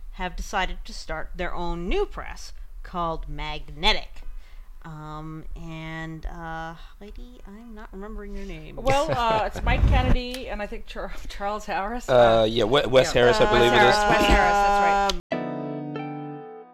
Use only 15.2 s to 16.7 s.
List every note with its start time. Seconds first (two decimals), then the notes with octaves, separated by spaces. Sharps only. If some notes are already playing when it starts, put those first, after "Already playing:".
15.32 D3 F3 B3 D#4 A4 D5 E5
15.96 A4 G5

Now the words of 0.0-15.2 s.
have decided to start their own new press called Magnetic. Um, and, uh, lady, I'm not remembering your name. well, uh, it's Mike Kennedy and I think Char- Charles Harris. Uh, yeah, We- Wes Yeah. Harris, I Uh, believe Wes Harris, it Wes. Harris, that's right.